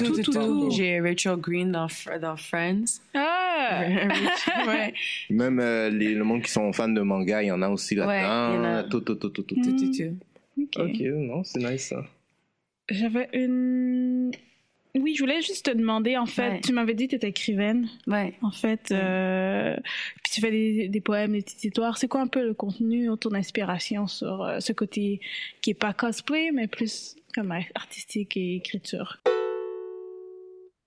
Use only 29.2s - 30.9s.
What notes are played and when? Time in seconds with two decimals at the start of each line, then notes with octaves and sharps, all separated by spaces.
29.26 F#4 A4 B4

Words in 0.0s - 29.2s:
tout, Tout, tout. J'ai Rachel Green dans, Fr- dans Friends. Ah! ouais. Même euh, les, le monde qui sont fans de manga, il y en a aussi là-dedans. il y en a. Tout, tout, tout, tout, tout. Tout, tout, tout. Ok. Ok, non, c'est nice ça. J'avais une... Oui, je voulais juste te demander, en fait, Ouais. tu m'avais dit que tu étais écrivaine, Ouais. en fait, euh, puis tu fais des, des poèmes, des petites histoires. C'est quoi un peu le contenu autour d'inspiration sur euh, ce côté qui est pas cosplay, mais plus comme artistique et écriture?